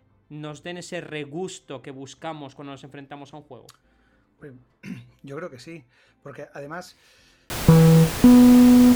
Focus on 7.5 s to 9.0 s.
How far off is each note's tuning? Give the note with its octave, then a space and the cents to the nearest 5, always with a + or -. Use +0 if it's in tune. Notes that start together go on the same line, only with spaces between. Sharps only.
E3 -25
B3 +0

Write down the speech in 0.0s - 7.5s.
nos den ese regusto que buscamos cuando nos enfrentamos a un juego? Pues, yo creo que sí, porque además,